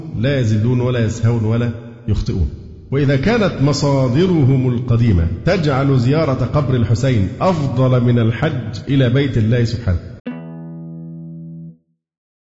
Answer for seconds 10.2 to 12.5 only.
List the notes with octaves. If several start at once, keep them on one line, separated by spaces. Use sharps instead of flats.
E2 B3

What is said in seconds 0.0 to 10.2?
لا يزلون ولا يسهون ولا يخطئون. وإذا كانت مصادرهم القديمة تجعل زيارة قبر الحسين أفضل من الحج إلى بيت الله سبحانه.